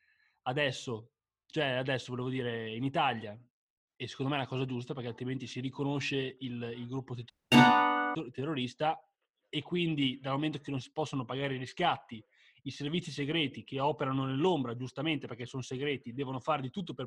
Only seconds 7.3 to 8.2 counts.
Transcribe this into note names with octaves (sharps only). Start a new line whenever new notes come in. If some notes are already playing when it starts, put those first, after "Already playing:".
B3 D4 F#5 A#5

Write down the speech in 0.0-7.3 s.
adesso cioè adesso volevo dire in Italia, e secondo me è una cosa giusta perché altrimenti si riconosce il, il gruppo